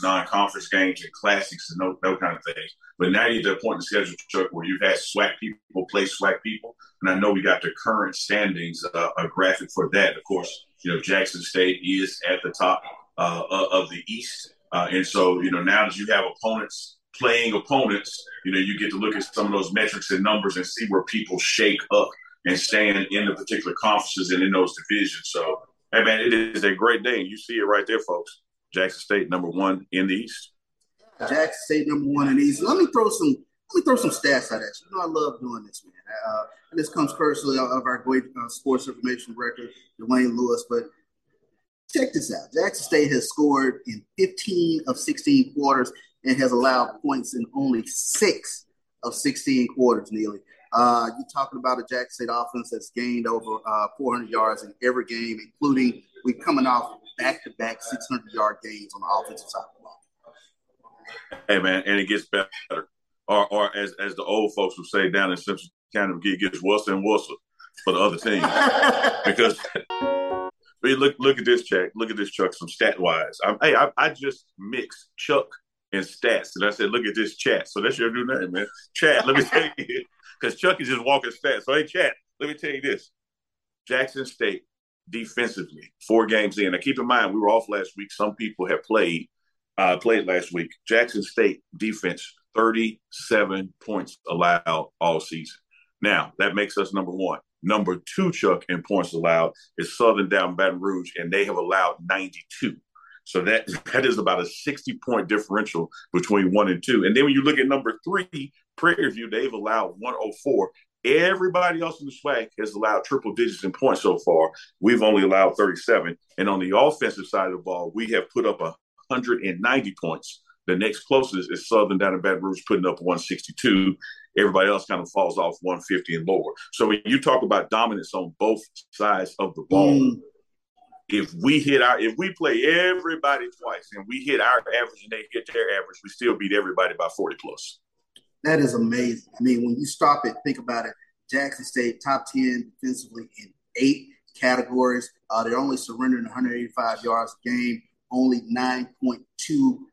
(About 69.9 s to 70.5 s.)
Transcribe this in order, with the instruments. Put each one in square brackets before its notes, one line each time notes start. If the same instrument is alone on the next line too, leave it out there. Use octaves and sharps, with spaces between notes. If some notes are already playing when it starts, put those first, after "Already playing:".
Already playing: [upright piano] F#4 [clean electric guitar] A#4
[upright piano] C#4
F#4